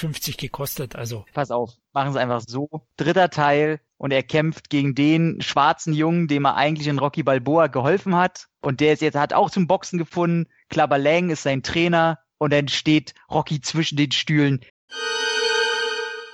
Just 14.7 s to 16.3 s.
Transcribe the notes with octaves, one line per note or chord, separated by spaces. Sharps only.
A4 A#4 D#6 F#6 G6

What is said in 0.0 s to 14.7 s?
50 gekostet. Also. Pass auf, machen es einfach so. Dritter Teil und er kämpft gegen den schwarzen Jungen, dem er eigentlich in Rocky Balboa geholfen hat. Und der ist jetzt, hat auch zum Boxen gefunden. Klabber Lang ist sein Trainer. Und dann steht Rocky zwischen den Stühlen.